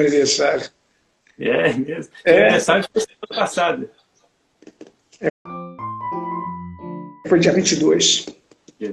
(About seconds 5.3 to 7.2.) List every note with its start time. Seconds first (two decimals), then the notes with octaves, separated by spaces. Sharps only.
5.45 F3 C4 D6
5.78 A2 C6
6.01 B5
6.12 F3 A3 E4 G4
6.23 B5
6.31 C6
6.39 B5
6.45 F2
6.79 D3 F3 A3 D4